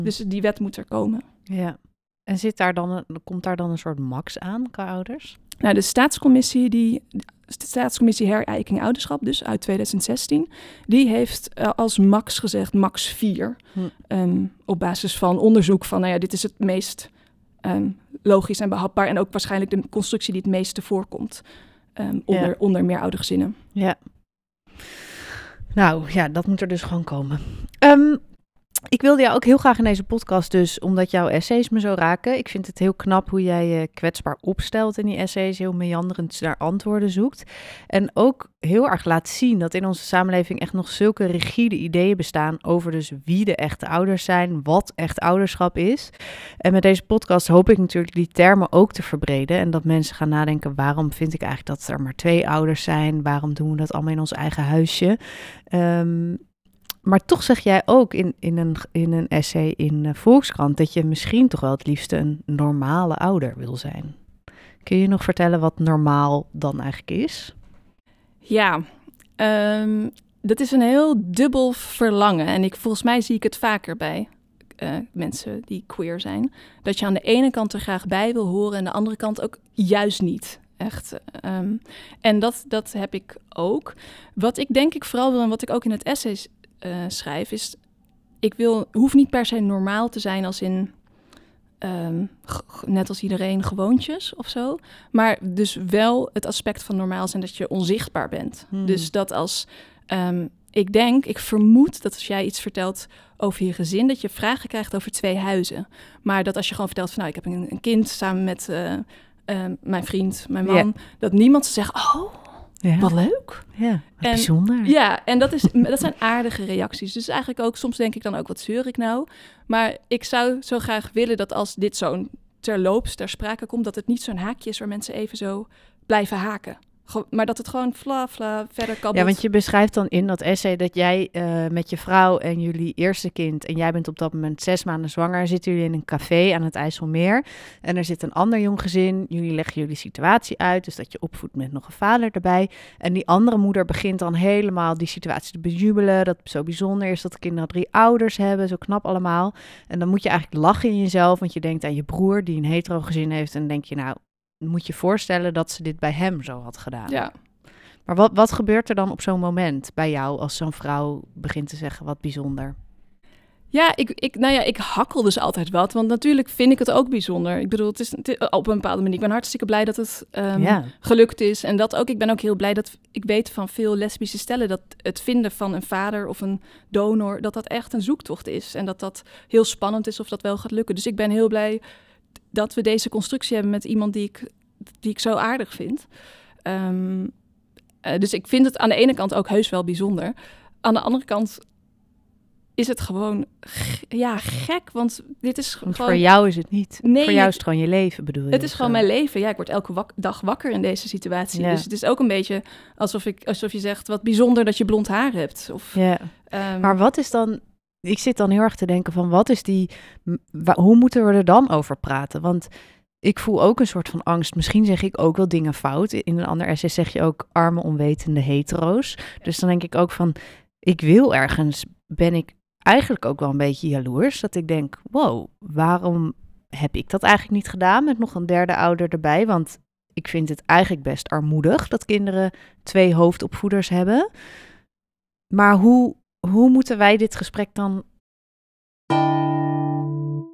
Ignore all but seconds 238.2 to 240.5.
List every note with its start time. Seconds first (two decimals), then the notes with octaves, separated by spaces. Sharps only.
239.10 D3 D4 E4 D#5 G5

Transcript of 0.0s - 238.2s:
Dus die wet moet er komen. Ja. En zit daar dan een, komt daar dan een soort max aan qua ouders? Nou, de staatscommissie, die, de staatscommissie Herijking Ouderschap, dus uit 2016, die heeft uh, als max gezegd max 4. Hm. Um, op basis van onderzoek van, nou ja, dit is het meest um, logisch en behapbaar. En ook waarschijnlijk de constructie die het meeste voorkomt um, onder, ja. onder meeroudergezinnen. Ja. Nou ja, dat moet er dus gewoon komen. Um, ik wilde jou ook heel graag in deze podcast dus, omdat jouw essays me zo raken. Ik vind het heel knap hoe jij je kwetsbaar opstelt in die essays, heel meanderend naar antwoorden zoekt. En ook heel erg laat zien dat in onze samenleving echt nog zulke rigide ideeën bestaan over dus wie de echte ouders zijn, wat echt ouderschap is. En met deze podcast hoop ik natuurlijk die termen ook te verbreden en dat mensen gaan nadenken, waarom vind ik eigenlijk dat er maar twee ouders zijn? Waarom doen we dat allemaal in ons eigen huisje? Um, maar toch zeg jij ook in, in, een, in een essay in Volkskrant dat je misschien toch wel het liefste een normale ouder wil zijn. Kun je nog vertellen wat normaal dan eigenlijk is? Ja, um, dat is een heel dubbel verlangen. En ik, volgens mij zie ik het vaker bij uh, mensen die queer zijn. Dat je aan de ene kant er graag bij wil horen en aan de andere kant ook juist niet. Echt. Um, en dat, dat heb ik ook. Wat ik denk ik vooral wil en wat ik ook in het essay uh, schrijf, is ik wil, hoef niet per se normaal te zijn als in um, net als iedereen gewoontjes of zo. Maar dus wel het aspect van normaal zijn dat je onzichtbaar bent. Hmm. Dus dat als um, ik denk, ik vermoed dat als jij iets vertelt over je gezin, dat je vragen krijgt over twee huizen. Maar dat als je gewoon vertelt van nou, ik heb een, een kind samen met uh, uh, mijn vriend, mijn man, yeah. dat niemand zegt, oh, ja. Wat leuk. Ja, wat en, bijzonder. Ja, en dat, is, dat zijn aardige reacties. Dus eigenlijk ook, soms denk ik dan ook, wat zeur ik nou? Maar ik zou zo graag willen dat als dit zo'n terloops ter sprake komt, dat het niet zo'n haakje is waar mensen even zo blijven haken maar dat het gewoon fla fla verder kan. Ja, want je beschrijft dan in dat essay dat jij uh, met je vrouw en jullie eerste kind, en jij bent op dat moment zes maanden zwanger, zitten jullie in een café aan het IJsselmeer. En er zit een ander jong gezin. Jullie leggen jullie situatie uit, dus dat je opvoedt met nog een vader erbij. En die andere moeder begint dan helemaal die situatie te bejubelen. Dat het zo bijzonder is dat de kinderen drie ouders hebben, zo knap allemaal. En dan moet je eigenlijk lachen in jezelf, want je denkt aan je broer die een hetero gezin heeft. En denk je, nou, moet je voorstellen dat ze dit bij hem zo had gedaan. Ja. Maar wat, wat gebeurt er dan op zo'n moment bij jou als zo'n vrouw begint te zeggen wat bijzonder? Ja, ik, ik, nou ja, ik hakkel dus altijd wat. Want natuurlijk vind ik het ook bijzonder. Ik bedoel, het is, op een bepaalde manier. Ik ben hartstikke blij dat het um, ja. gelukt is. En dat ook, ik ben ook heel blij dat ik weet van veel lesbische stellen... dat het vinden van een vader of een donor... dat dat echt een zoektocht is. En dat dat heel spannend is of dat wel gaat lukken. Dus ik ben heel blij dat we deze constructie hebben met iemand die ik, die ik zo aardig vind. Um, uh, dus ik vind het aan de ene kant ook heus wel bijzonder. Aan de andere kant is het gewoon ja, gek, want dit is want gewoon... voor jou is het niet. Nee, voor jou is het gewoon je leven, bedoel je? Het is gewoon mijn leven. Ja, ik word elke wak dag wakker in deze situatie. Ja. Dus het is ook een beetje alsof, ik, alsof je zegt... wat bijzonder dat je blond haar hebt. Of, ja. Um, maar wat is dan ik zit dan heel erg te denken van wat is die, hoe moeten we er dan over praten? Want ik voel ook een soort van angst. Misschien zeg ik ook wel dingen fout. In een ander essay zeg je ook arme onwetende hetero's. Dus dan denk ik ook van, ik wil ergens, ben ik eigenlijk ook wel een beetje jaloers. Dat ik denk, wow, waarom heb ik dat eigenlijk niet gedaan met nog een derde ouder erbij? Want ik vind het eigenlijk best armoedig dat kinderen twee hoofdopvoeders hebben. Maar hoe, hoe moeten wij dit gesprek dan